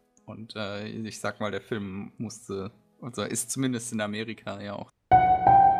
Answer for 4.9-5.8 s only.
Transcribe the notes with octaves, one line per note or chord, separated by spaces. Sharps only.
F#5
G5